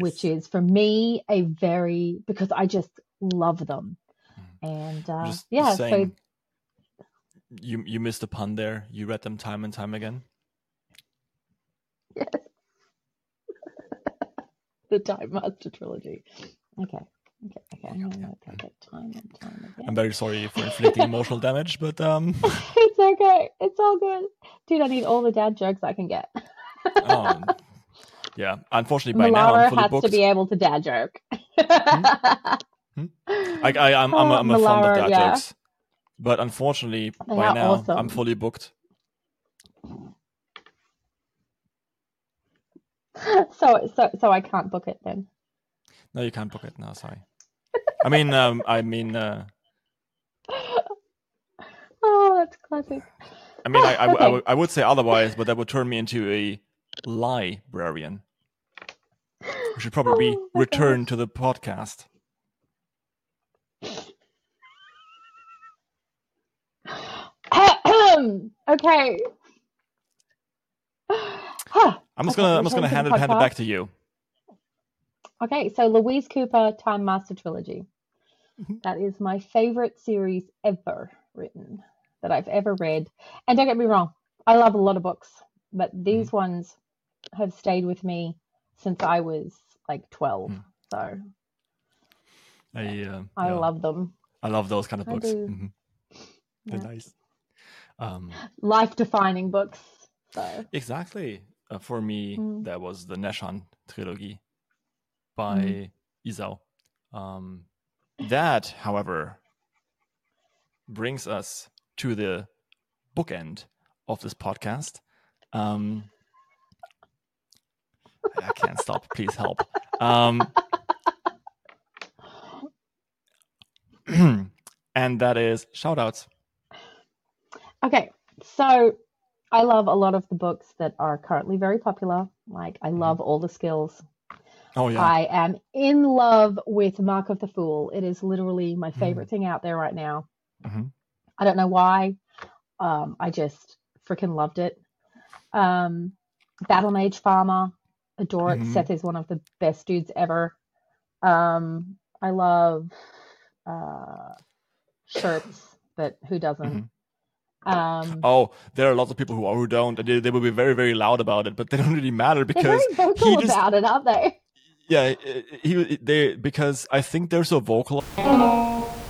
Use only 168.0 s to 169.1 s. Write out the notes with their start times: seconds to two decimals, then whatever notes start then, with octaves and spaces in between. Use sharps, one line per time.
168.18 G3
168.25 C#4
168.33 B3
168.40 A#3